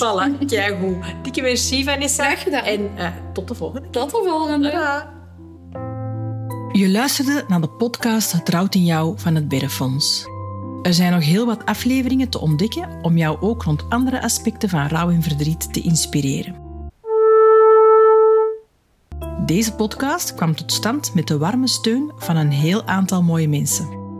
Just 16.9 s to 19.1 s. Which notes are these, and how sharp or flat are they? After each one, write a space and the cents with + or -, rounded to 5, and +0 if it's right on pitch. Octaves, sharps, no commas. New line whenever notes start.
A4 +0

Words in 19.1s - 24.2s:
Deze podcast kwam tot stand met de warme steun van een heel aantal mooie mensen.